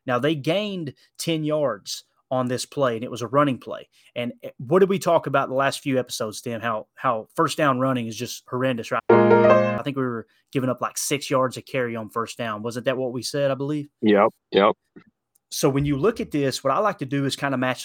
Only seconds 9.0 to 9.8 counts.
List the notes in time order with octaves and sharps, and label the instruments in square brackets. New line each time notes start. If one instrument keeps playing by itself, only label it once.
[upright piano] A#2 G#3 A#4
A#4
D#5
C5